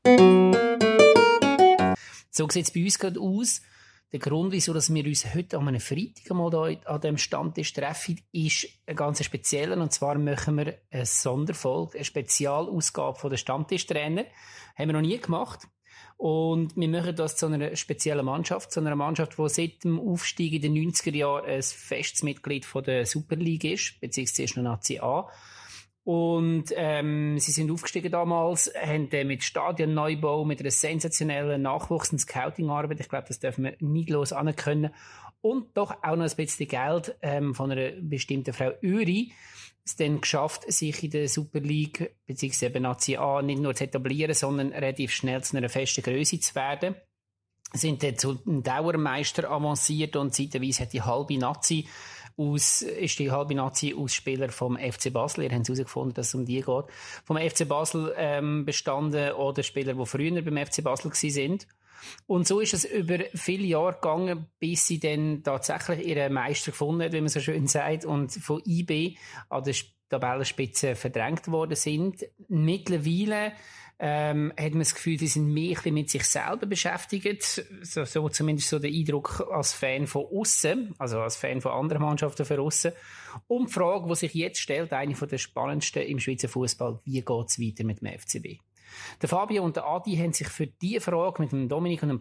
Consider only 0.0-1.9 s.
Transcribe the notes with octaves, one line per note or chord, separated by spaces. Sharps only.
B3
F#3
A#3
A3
D5
A#4
C#4
F#4
F#2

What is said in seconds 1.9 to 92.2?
So sieht es bei uns gerade aus. Der Grund, wieso dass wir uns heute an einem Freitag mal hier an dem Stammtisch treffen, ist ein ganz spezieller. Und zwar machen wir eine Sonderfolge, eine Spezialausgabe von der Stammtischtrainer. Haben wir noch nie gemacht. Und wir machen das zu einer speziellen Mannschaft, zu einer Mannschaft, die seit dem Aufstieg in den 90er Jahren ein festes Mitglied von der Super League ist, beziehungsweise noch Nazi A. Und ähm, sie sind aufgestiegen damals, haben äh, mit Stadionneubau, mit einer sensationellen Nachwuchs- und Scouting-Arbeit, ich glaube, das dürfen wir los anerkennen, und doch auch noch ein bisschen Geld ähm, von einer bestimmten Frau Uri, es dann geschafft, sich in der Super League eben Nazi A nicht nur zu etablieren, sondern relativ schnell zu einer festen Größe zu werden. Sind dann zu einem Dauermeister avanciert und zeitweise hat die halbe Nazi aus, ist die halbe Nazi aus Spieler vom FC Basel. Ihr habt herausgefunden, dass es um die geht. Vom FC Basel ähm, bestanden oder Spieler, die früher beim FC Basel sind. Und so ist es über viele Jahre gegangen, bis sie dann tatsächlich ihren Meister gefunden hat, wie man so schön sagt, und von IB an der Tabellenspitze verdrängt worden sind. Mittlerweile ähm, hat man das Gefühl, die sind mehr mit sich selber beschäftigt. So, so zumindest so der Eindruck als Fan von außen, also als Fan von anderen Mannschaften von außen. Und die Frage, die sich jetzt stellt, eine der spannendsten im Schweizer Fußball, wie geht es weiter mit dem FCB? Der Fabio und der Adi haben sich für diese Frage mit dem Dominik und dem